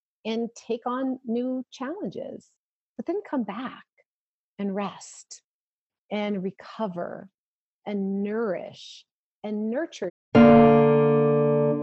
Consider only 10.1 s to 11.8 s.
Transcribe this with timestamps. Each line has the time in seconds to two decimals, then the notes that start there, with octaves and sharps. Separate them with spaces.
10.35 D3 A#3 F5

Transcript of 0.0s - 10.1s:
and take on new challenges, but then come back and rest and recover and nourish and nurture